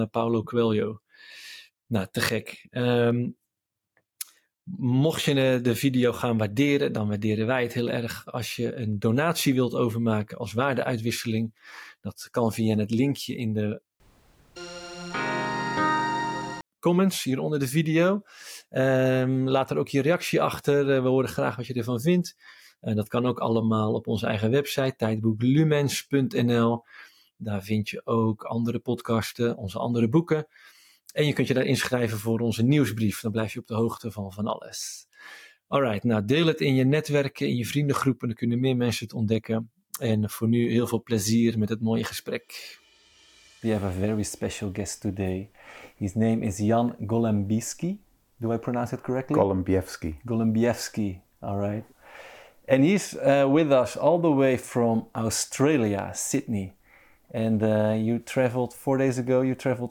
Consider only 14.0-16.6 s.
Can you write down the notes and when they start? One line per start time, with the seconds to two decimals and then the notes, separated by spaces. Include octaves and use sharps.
14.56 F3 F6
15.14 C3 D#3 G#3 A#5
15.77 D#4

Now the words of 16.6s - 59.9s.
comments hier onder de video. Um, laat er ook je reactie achter. Uh, we horen graag wat je ervan vindt. Dat kan ook allemaal op onze eigen website, tijdboeklumens.nl. Daar vind je ook andere podcasten, onze andere boeken. En je kunt je daar inschrijven voor onze nieuwsbrief. Dan blijf je op de hoogte van van alles. Alright, nou deel het in je netwerken, in je vriendengroepen. Dan kunnen meer mensen het ontdekken. En voor nu heel veel plezier met het mooie gesprek. We have a very special guest today. His name is Jan Golembiewski. Do I pronounce it correctly? Golembiewski. Golembiewski, all right. And he's uh, with us all the way from Australia, Sydney. And uh, you traveled four days ago, you traveled